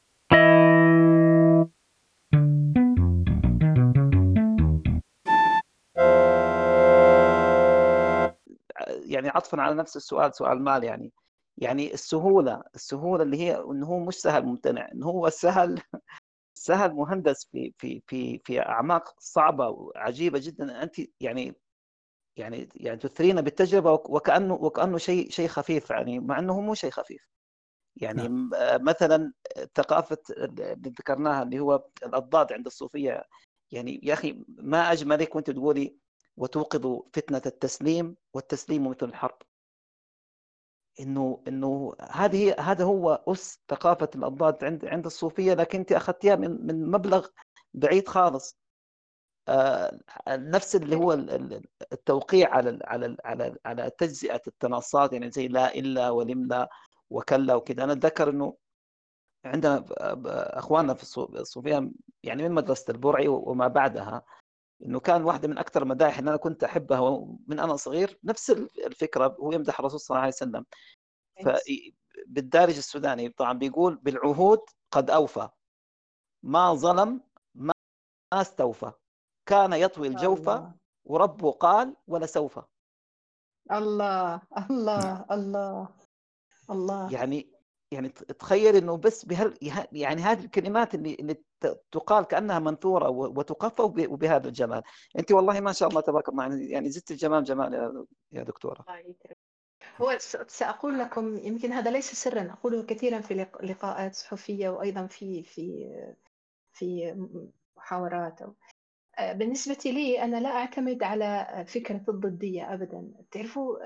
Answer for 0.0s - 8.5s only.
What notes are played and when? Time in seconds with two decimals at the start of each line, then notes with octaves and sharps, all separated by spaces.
0.32 E3 E4 D#5
2.33 D3
2.76 B3
2.97 F2
3.27 D1
3.43 A#1
3.61 D#3
3.76 B2
3.95 C#3
4.12 F#2
4.36 A3
4.58 D#2
4.85 D#1
5.27 A5
5.98 E2 F3 C5 E5 F5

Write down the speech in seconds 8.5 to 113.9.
يعني عطفا على نفس السؤال سؤال مال يعني. يعني السهولة السهولة اللي هي إنه هو مش سهل ممتنع إنه هو سهل سهل مهندس في في في في أعماق صعبة وعجيبة جدا. أنت يعني يعني يعني تثرينا بالتجربة وكأنه وكأنه شيء شيء خفيف يعني مع إنه مو شيء خفيف. يعني نعم. مثلا ثقافة اللي ذكرناها اللي هو الأضداد عند الصوفية. يعني يا أخي ما اجملك وأنت تقولي وتوقظ فتنة التسليم والتسليم مثل الحرب. انه إنه هذه هذا هو أس ثقافة الأضداد عند عند الصوفية لكن أنت أخذتيها من من مبلغ بعيد خالص. آه نفس اللي هو التوقيع على على على على تجزئة التناصات يعني زي لا إلا ولملا وكلا وكذا أنا أتذكر إنه عندنا أخواننا في الصوفية يعني من مدرسة البرعي وما بعدها إنه كان واحدة من أكثر المدايح اللي أنا كنت أحبها من أنا صغير نفس الفكرة هو يمدح الرسول صلى الله عليه وسلم. فبالدارج السوداني طبعا بيقول بالعهود قد أوفى ما ظلم ما استوفى. كان يطوي الجوف وربه قال ولسوف الله الله الله. الله. يعني يعني تخيل إنه بس بهال يعني هذه الكلمات اللي اللي تقال كأنها منثورة وتقفى وبهذا الجمال. انت والله ما شاء الله تبارك الله يعني, يعني زدت الجمال جمال يا, دكتورة. هو سأقول لكم يمكن هذا ليس سرا أقوله كثيرا في لقاءات صحفية وأيضا في في في محاورات. آه، بالنسبة لي أنا لا أعتمد على فكرة الضدية أبدا. تعرفوا